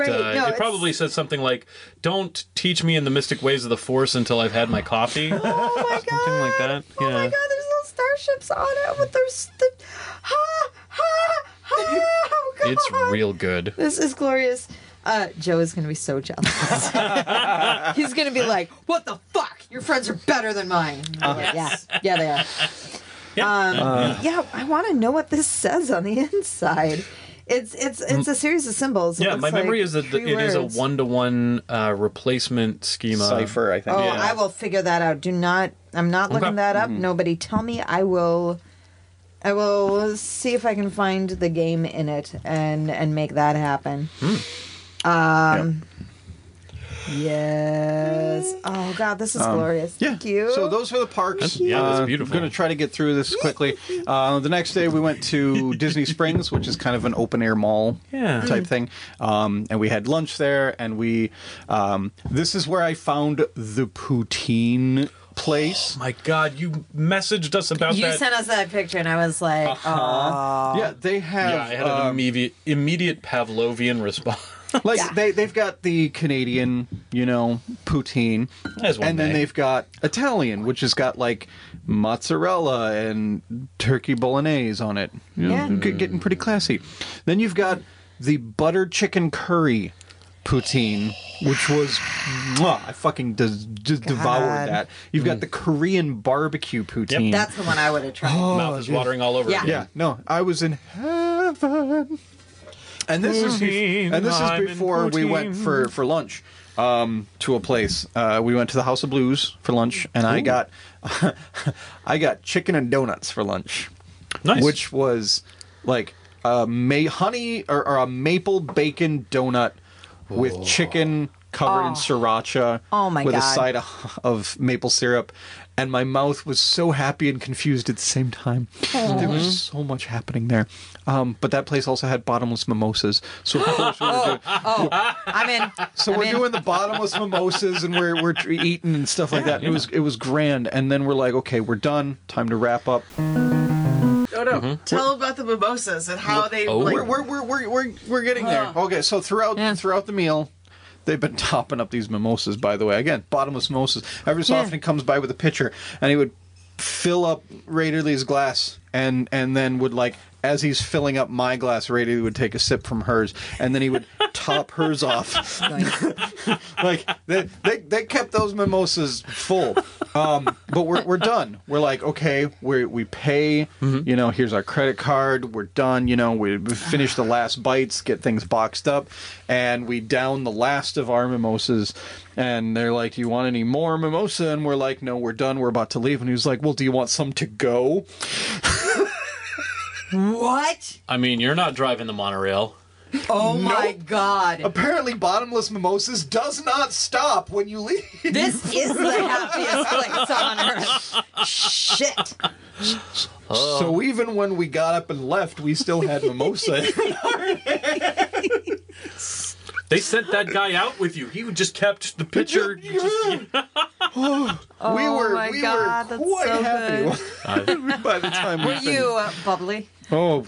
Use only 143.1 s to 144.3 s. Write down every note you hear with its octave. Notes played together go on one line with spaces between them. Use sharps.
D#3
B3
D#3
D#3
C3
B3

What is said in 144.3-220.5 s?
No, no. Tell about the mimosas and how they Oh. like. We're we're we're we're we're, we're getting there. Okay, so throughout Yeah. throughout the meal. They've been topping up these mimosas, by the way. Again, bottomless mimosas. Every so Yeah. often he comes by with a pitcher, and he would fill up Ray Ridley's glass, and and then would like as he's filling up my glass, Ray Ridley would take a sip from hers, and then he would top hers off. like they, they they kept those mimosas full. Um, but we're we're done. We're like, okay, we we pay. You know, here's our credit card. We're done. You know, we we finish the last bites, get things boxed up, and we down the last of our mimosas. And they're like, "Do you want any more mimosa?" And we're like, "No, we're done. We're about to leave." And he was like, "Well, do you want some to go?" What? I mean, you're not driving the monorail. Oh my Nope. God. Apparently, bottomless mimosas does not stop when you leave. This is the happiest place on earth. Shit. So oh. even when we got up and left, we still had mimosa. They sent that guy out with you. He just kept the picture. just- we were my we God, were that's quite so happy by the time we Were you uh, bubbly? Oh,